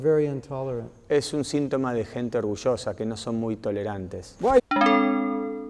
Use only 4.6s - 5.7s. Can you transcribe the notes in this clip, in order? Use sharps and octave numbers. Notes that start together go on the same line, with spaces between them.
G#3 C4 D4 A4